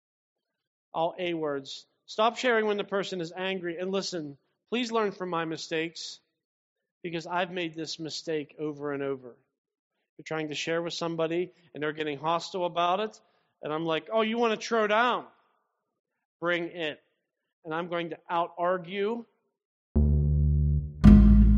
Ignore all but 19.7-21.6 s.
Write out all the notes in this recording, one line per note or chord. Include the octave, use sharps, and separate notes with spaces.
D2
A1 G#3 F4